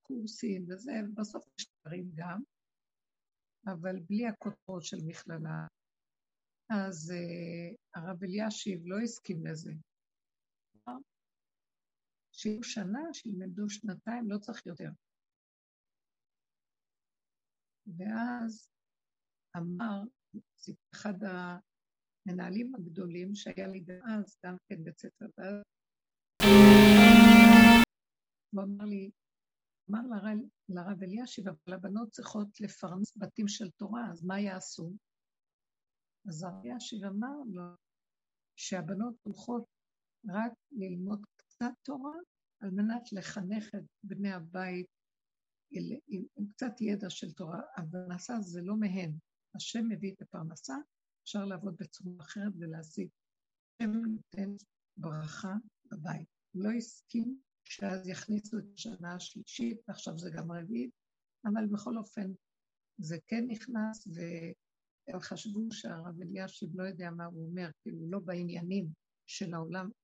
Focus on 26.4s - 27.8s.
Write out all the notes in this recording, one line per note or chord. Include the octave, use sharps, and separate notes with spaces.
C3 G#3 G4 A4
A#3 D4
A4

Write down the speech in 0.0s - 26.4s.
קורסים וזה, ובסוף יש דברים גם, אבל בלי הכותרות של מכללה. אז uh, הרב אלישיב לא הסכים לזה. שיהיו שנה, שילמדו שנתיים, לא צריך יותר. ואז אמר, אחד המנהלים הגדולים שהיה לי אז, גם כן בית ספר, ואז